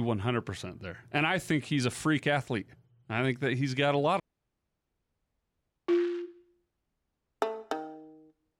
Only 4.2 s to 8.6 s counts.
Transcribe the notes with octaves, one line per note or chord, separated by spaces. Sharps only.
F4
A3
D#3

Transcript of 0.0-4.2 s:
you 100% there. And I think he's a freak athlete. I think that he's got a lot